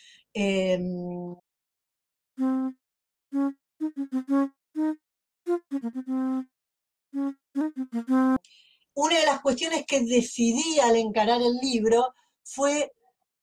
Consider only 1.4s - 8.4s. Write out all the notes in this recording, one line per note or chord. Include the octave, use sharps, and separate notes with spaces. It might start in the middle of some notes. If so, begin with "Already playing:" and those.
C4
C#4
D#4
C#4
C4
C#4
D#4
F4
C#4
A#3
C4
C4
C#4
C#4
D#4
C4
A#3
C4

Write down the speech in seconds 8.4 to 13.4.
una de las cuestiones que decidí al encarar el libro fue